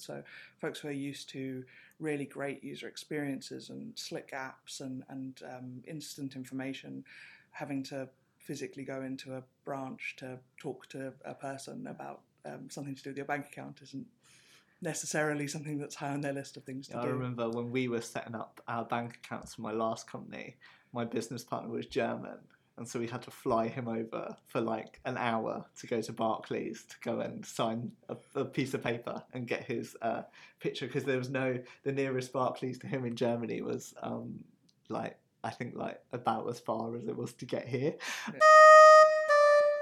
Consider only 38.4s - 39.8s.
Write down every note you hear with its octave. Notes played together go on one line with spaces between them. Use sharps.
D#5
D5